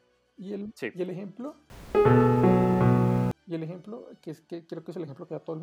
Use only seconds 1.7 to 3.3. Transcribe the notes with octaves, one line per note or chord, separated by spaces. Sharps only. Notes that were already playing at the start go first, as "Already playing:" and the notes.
G#4
B2 A4
F#3
B2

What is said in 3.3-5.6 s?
y el ejemplo que es que creo que es el ejemplo que da todo el